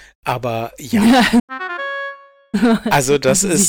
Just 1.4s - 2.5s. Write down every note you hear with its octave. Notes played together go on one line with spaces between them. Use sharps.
C4
F#4
F4
C#5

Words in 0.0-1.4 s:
aber ja,